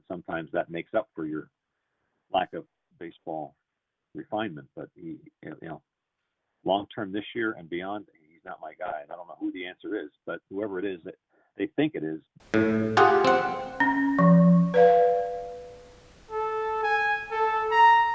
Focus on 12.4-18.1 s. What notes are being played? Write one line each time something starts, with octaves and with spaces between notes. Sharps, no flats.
A2
F4 G4 G#4 F#5
C4 F#5
C#4
F3
B4 D5 F5
A4
G#5
A4
A#5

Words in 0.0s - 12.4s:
Sometimes that makes up for your lack of baseball refinement. But he, you know, long term this year and beyond, he's not my guy. And I don't know who the answer is, but whoever it is, that they think it is